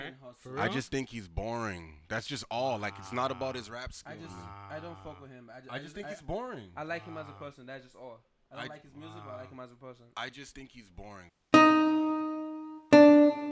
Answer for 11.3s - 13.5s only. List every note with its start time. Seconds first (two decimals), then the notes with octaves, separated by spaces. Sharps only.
11.54 D#4
12.93 D4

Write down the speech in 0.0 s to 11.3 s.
can hustle. For I just think he's boring. That's just all. Like it's not about his ah. rap skills. I just I don't fuck with him. I just, I just think he's boring. I like him as a ah. person. That's just all. I don't I- like his music, but I like him as a person. I just think he's boring.